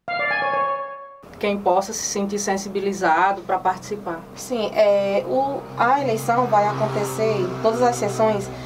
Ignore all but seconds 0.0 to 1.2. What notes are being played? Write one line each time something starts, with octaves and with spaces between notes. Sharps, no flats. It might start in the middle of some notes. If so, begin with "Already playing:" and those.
F5
D5
G#5
C#5
C#5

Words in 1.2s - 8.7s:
quem possa se sentir sensibilizado para participar? Sim, é, o, a eleição vai acontecer, todas as sessões